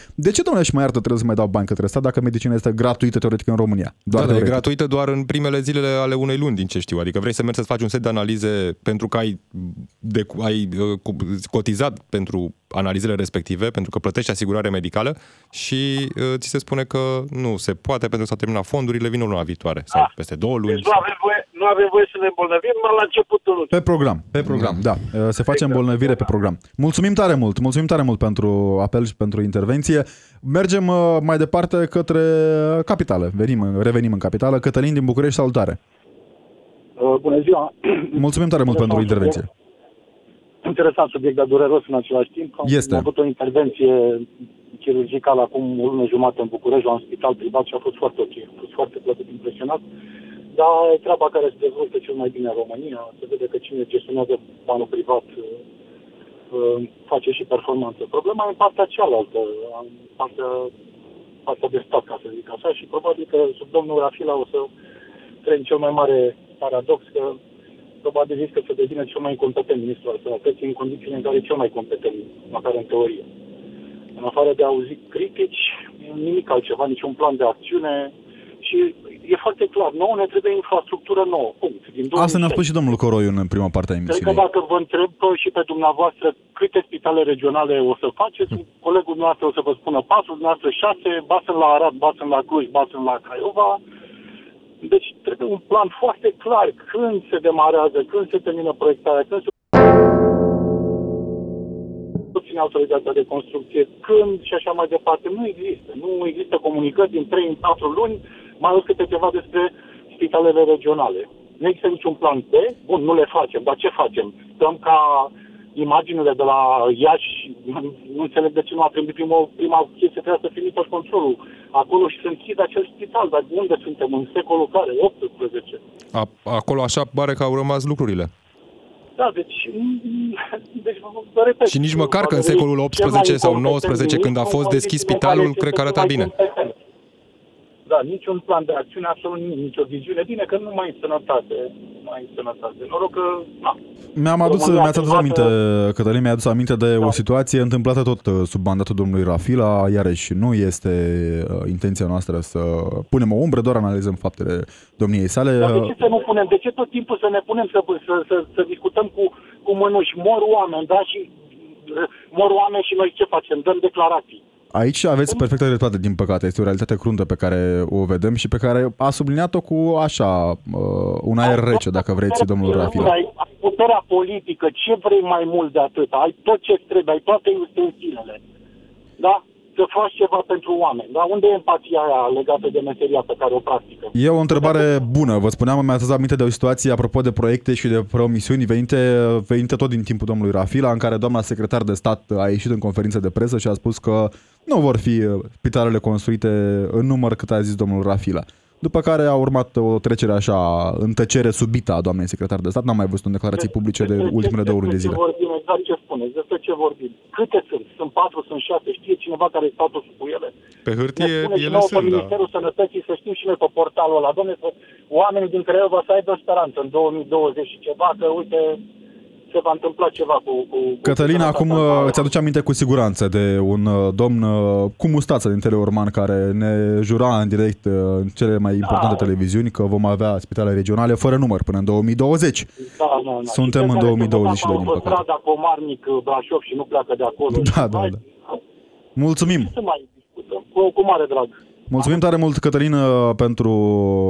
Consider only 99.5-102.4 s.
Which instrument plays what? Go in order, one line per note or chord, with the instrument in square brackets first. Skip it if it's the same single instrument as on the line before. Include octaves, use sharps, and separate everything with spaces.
[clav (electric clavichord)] B1 F2 A3 C4